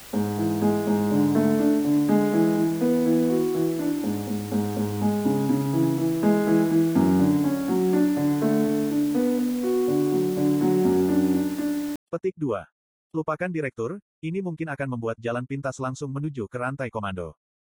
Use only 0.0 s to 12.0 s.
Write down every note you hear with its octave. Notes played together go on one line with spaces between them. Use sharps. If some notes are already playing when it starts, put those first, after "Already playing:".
G#2
E3
G#3
G#2
D3
A3
D4
D3
G#3
E3
E3
B3
E3
F#4
E3
D4
G#2
G#2
G#2
G#2
G#3
C#3
C#3
E3
E3
G#3
E3
E3
F#2
D3
C#4
F#3
D4
D3
A3
D3
D4
B3
B3
F#4
D3
F#3
D3
F#3
F#2
D4
D4
D4